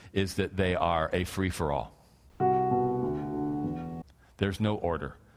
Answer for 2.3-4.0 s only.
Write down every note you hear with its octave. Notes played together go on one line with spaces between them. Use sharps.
C2 F#4
B2
D2
D3
E2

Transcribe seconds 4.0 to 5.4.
There's no order.